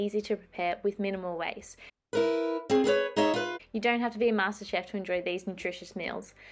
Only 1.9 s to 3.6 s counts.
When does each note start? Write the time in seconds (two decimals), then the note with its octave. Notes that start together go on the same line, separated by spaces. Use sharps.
2.13 E4 A#4 B4
2.70 C4 G#4
2.84 G#4 A4 B4 C#5
3.16 D#4 G#4 C#5 D#5 E5
3.34 F4 B4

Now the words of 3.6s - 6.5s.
You don't have to be a master chef to enjoy these nutritious meals.